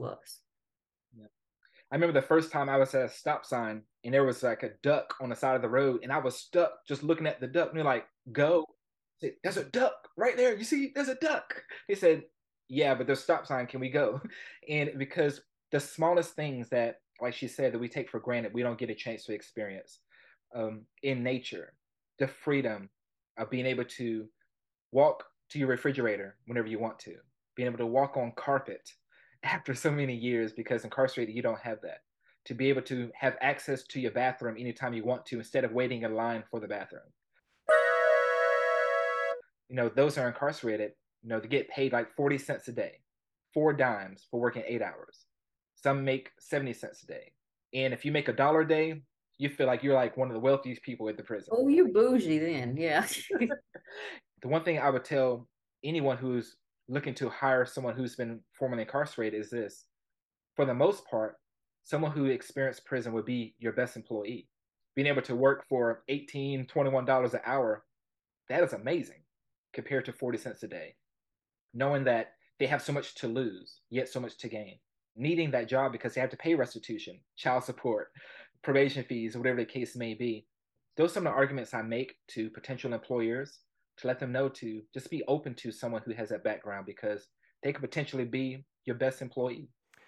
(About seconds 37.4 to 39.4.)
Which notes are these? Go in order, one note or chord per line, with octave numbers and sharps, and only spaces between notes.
B4 C#5 D#5 E5 F#6 A#6